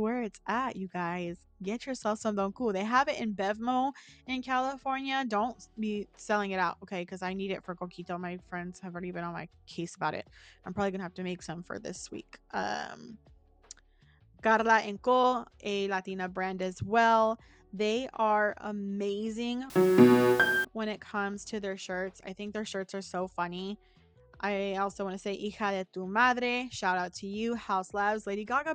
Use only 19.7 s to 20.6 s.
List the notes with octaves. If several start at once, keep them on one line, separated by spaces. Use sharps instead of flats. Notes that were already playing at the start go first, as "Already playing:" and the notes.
F#3
B2
G6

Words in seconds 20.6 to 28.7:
when it comes to their shirts. I think their shirts are so funny I also want to say hija de tu madre. Shout out to you, Haus Labs. Lady Gaga